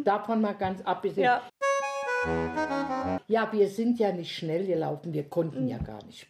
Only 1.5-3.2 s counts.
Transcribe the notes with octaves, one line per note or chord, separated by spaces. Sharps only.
C#5
G#5
B4
E2
D#4
C#4
C4
F#2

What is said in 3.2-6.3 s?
Ja. wir sind ja nicht schnell gelaufen, wir konnten ja gar nicht.